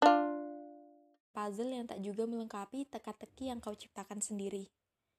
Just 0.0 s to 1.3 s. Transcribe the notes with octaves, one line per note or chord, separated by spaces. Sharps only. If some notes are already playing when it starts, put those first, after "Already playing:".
D4 F4